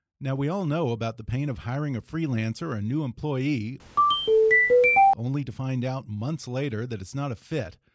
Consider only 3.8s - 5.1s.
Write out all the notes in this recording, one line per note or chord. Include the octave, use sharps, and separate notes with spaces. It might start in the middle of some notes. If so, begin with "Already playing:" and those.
D6
G7
A4
B6
B4
D7
G5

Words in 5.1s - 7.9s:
only to find out months later that it's not a fit.